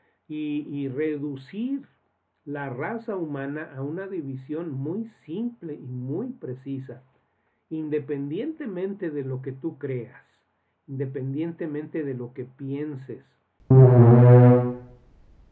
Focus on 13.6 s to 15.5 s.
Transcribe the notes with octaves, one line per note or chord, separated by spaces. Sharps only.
C3
B2
A#2
B2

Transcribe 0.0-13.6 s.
Y, reducir la raza humana a una división muy simple y muy precisa, independientemente de lo que tú creas, independientemente de lo que pienses,